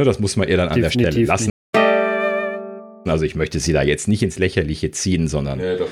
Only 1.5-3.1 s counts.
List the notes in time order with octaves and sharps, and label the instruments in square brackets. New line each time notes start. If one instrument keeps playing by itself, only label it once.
[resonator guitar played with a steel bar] G3 [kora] A3 G4 D#5 [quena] D5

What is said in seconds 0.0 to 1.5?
Das muss man ihr dann an Definitiv der Stelle lassen.